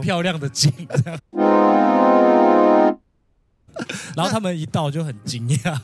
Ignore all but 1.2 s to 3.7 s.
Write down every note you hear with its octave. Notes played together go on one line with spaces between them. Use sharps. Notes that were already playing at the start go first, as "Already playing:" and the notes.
G#3 B3 C4 D#4 F4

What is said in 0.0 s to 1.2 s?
漂亮的景，